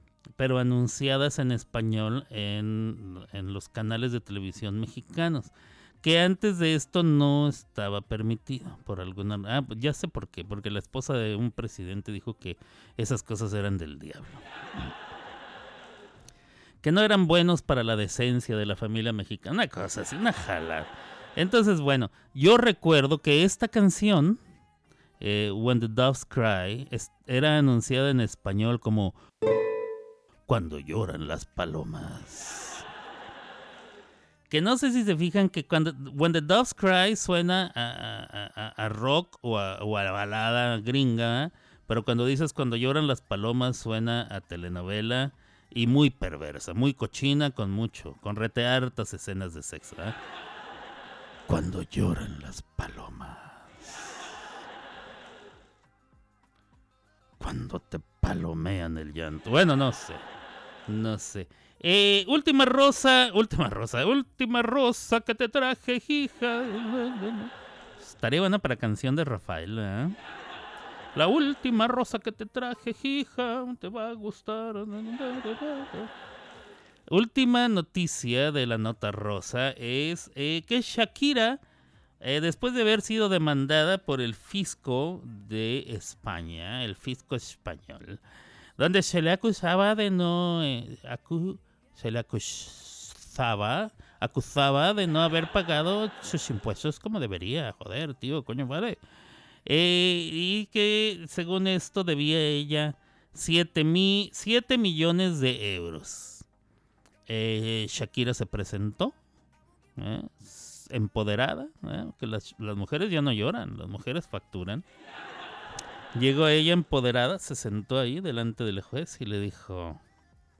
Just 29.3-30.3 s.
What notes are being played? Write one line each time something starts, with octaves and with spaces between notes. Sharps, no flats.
A4 B4 C5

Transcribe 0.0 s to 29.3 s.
pero anunciadas en español en, en los canales de televisión mexicanos. Que antes de esto no estaba permitido por alguna... Ah, ya sé por qué. Porque la esposa de un presidente dijo que esas cosas eran del diablo. Que no eran buenos para la decencia de la familia mexicana. Una cosa así, una jalada. Entonces, bueno, yo recuerdo que esta canción, eh, When the Doves Cry, era anunciada en español como